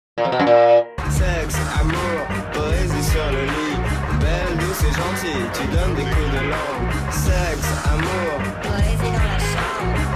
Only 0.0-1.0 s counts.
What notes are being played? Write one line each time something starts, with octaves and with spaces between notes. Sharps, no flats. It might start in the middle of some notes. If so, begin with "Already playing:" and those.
A#2
F2
B2
F#2
A#2